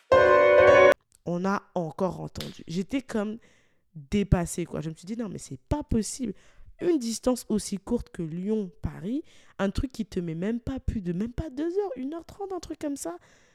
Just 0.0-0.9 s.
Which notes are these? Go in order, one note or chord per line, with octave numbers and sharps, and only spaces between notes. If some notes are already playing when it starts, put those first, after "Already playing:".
F#4 B4 C5 D5
C5
C#5